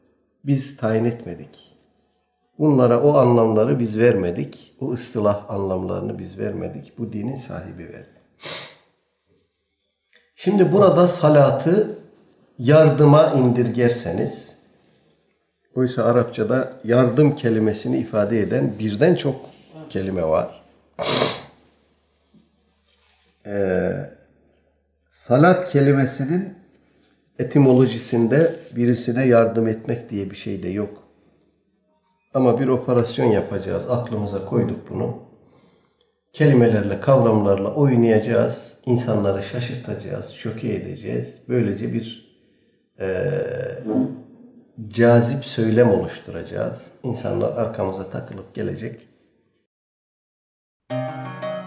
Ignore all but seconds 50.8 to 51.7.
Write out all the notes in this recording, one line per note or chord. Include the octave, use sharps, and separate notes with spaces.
C3 D#5
D#3
F#3
F#3 D#5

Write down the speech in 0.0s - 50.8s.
biz tayin etmedik. Bunlara o anlamları biz vermedik. O ıstılah anlamlarını biz vermedik. Bu dinin sahibi verdi. Şimdi burada salatı yardıma indirgerseniz oysa Arapçada yardım kelimesini ifade eden birden çok kelime var. e, salat kelimesinin etimolojisinde birisine yardım etmek diye bir şey de yok. Ama bir operasyon yapacağız. Aklımıza koyduk bunu. Kelimelerle, kavramlarla oynayacağız. İnsanları şaşırtacağız, şoke edeceğiz. Böylece bir e, cazip söylem oluşturacağız. İnsanlar arkamıza takılıp gelecek.